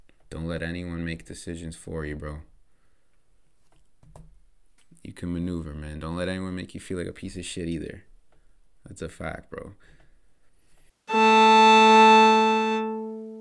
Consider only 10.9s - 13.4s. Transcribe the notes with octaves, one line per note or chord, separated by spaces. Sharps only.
A3 A5